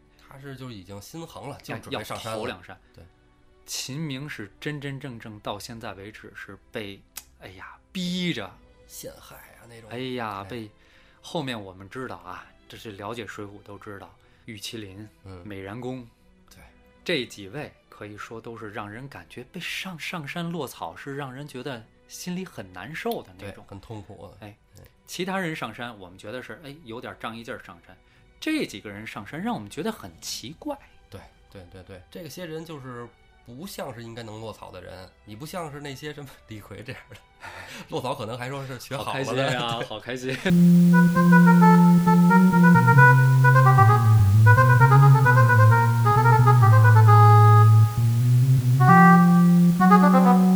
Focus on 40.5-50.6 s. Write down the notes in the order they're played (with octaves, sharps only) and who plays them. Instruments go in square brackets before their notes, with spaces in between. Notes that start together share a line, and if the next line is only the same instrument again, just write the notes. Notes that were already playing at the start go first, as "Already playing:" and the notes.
Already playing: [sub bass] F3
[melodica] B4
[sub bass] F3 [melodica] C5
[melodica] B4
A#4
A4
[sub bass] F3 [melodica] A4
[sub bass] F#3 [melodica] A#4
[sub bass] F3 [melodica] A#4
[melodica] B4
[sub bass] B2 [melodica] A#4
[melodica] A#4
[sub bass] C#3
[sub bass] C3 [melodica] B4
[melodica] B4
C5
G4
[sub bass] A2 [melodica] G4
[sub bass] A#2 [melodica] G#4
[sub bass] A2
G2
A2
[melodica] B4
[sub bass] B2 [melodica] C5
[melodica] B4
[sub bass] C3 [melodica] A#4
[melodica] G#4
[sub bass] C#3
[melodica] G#4
[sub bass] C3 [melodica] A4
[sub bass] B2 [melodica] B4
[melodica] C5
[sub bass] A#2
[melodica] B4
[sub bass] A2 [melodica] C5
[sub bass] A#2 [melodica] A#4
[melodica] G#4
[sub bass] B2 [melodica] A4
[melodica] A#4
A4
[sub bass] B2
[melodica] G#4
[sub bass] A2 [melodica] G4
[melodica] C5
B4
A4
G#4
[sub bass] A#2
B2
C3
B2
C3
[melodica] F#4
[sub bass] F3 [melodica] G4
[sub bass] F#3 [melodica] F#4
[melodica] G#4
D4
C4
B3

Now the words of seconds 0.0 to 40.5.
他是就已经心横了，就准要上山了，投梁山。对，秦明是真真正正到现在为止是被，哎呀逼着，陷害啊那种，哎呀哎被，后面我们知道啊，这是了解《水浒》都知道，玉麒麟、嗯，美髯公对，这几位可以说都是让人感觉被上上山落草，是让人觉得心里很难受的那，种。很痛苦的，哎，其他人上山，我们觉得是哎有点仗义劲儿上山，这几个人上山让我们觉得很奇怪。对对对对，这些人就是不像是应该能落草的人，你不像是那些什么李逵这样的，落草可能还说是学好开心了的，呀， 好开心。